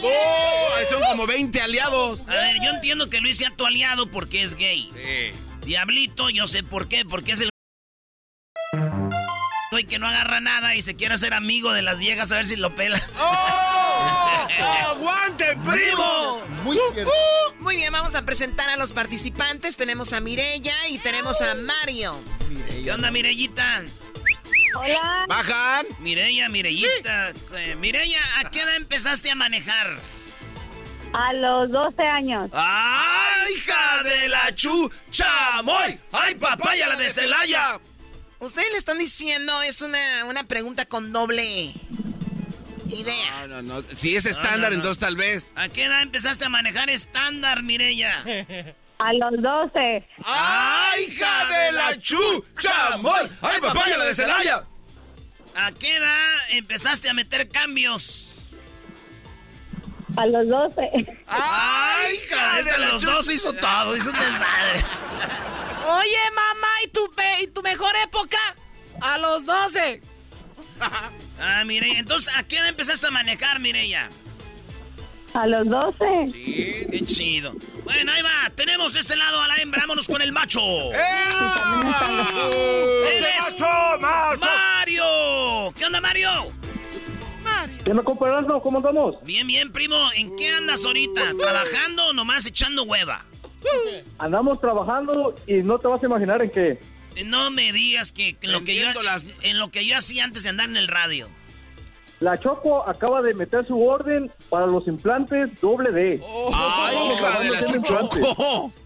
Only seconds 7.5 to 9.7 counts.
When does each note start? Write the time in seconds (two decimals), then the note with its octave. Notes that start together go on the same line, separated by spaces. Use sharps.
8.56 E5
8.73 D#3
8.92 G2
9.11 F5
9.28 C6
9.51 A5